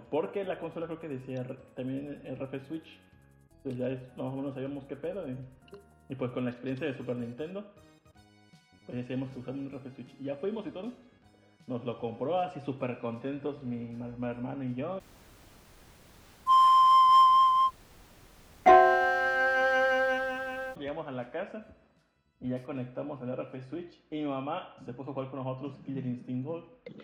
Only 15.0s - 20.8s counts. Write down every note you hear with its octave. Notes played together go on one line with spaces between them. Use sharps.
C6
C4 F#4 E5 F#5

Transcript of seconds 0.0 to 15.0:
Porque la consola creo que decía también RF Switch pues ya es, más o menos sabíamos qué pedo. Y, pues con la experiencia de Super Nintendo, pues decidimos que usamos un RF Switch. Y ya fuimos y todo. Nos lo compró así súper contentos mi, hermano y yo.